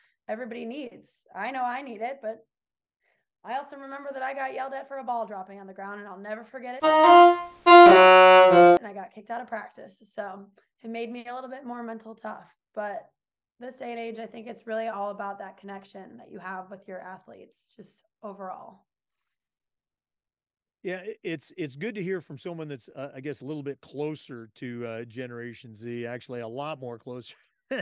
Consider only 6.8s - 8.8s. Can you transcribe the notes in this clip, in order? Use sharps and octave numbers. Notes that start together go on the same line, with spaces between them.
D#4
F4
F4
F#3
F3